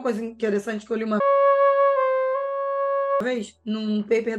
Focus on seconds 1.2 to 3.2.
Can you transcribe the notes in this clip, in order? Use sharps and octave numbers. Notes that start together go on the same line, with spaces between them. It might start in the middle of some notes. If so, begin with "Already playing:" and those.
Already playing: C#5
C5
C#5